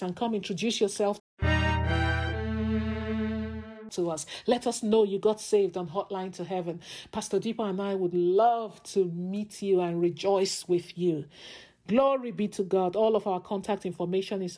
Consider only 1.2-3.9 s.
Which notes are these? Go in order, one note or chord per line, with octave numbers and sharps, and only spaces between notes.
E2 A#2 G3 D#4 A#5
E3 G5
A3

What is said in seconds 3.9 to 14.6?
to us. Let us know you got saved on Hotline to Heaven. Pastor Deepa and I would love to meet you and rejoice with you. Glory be to God. All of our contact information is